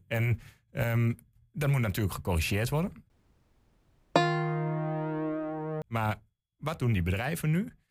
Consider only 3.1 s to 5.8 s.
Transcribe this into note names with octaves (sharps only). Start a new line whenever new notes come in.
D#3 F4